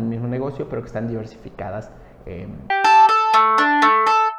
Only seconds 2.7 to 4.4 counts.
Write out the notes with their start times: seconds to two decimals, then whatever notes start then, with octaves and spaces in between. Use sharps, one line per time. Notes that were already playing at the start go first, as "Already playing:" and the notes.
Already playing: G4
2.84 A4
3.09 A4
3.34 A3
3.58 D4
3.82 A3
4.07 A4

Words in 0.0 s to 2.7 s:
el mismo negocio, pero que están diversificadas eh,